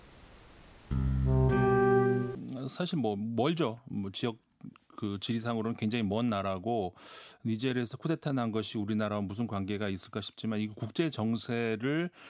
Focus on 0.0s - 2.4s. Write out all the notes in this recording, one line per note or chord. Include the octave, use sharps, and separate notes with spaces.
C2
C3
B2 G3 G4